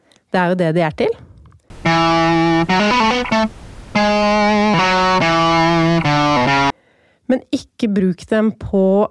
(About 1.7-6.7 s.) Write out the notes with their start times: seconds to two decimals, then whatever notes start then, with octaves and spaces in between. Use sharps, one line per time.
1.86 E3
2.70 F#3
2.79 G#3
2.91 B3
3.00 A3
3.11 B3
3.32 A3
3.96 G#3
4.74 E3
4.79 F#3
5.21 E3
6.05 D3
6.36 B2
6.47 C#3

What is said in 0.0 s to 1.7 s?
Det er jo det de er til.